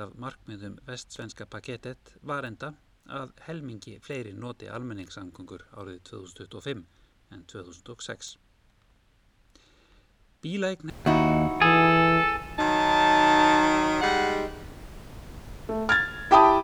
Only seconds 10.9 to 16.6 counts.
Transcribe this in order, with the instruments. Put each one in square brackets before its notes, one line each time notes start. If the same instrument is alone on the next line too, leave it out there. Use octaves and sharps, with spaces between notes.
[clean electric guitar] D#2 [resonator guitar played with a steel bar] D#4 E4 F#4
[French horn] E3 [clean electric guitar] G#4 [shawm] A4
[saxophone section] D#3 F#3 D#4 [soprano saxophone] A5
[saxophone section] G3 G#3 D#4 [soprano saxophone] F#5
[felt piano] A3
F6 G#6 A6
E4 G4 G5 A5 B5 D#6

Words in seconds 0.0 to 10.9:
af markmiðum vestsvenska pakettet var enda að helmingi fleiri noti almenningssamgöngur árið 2025 en 2006. Bílægn